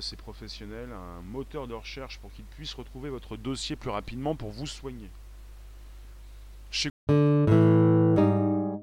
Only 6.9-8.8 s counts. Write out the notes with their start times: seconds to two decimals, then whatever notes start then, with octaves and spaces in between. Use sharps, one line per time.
7.09 D3
7.47 A2 E3
8.16 G#2 G3 D#4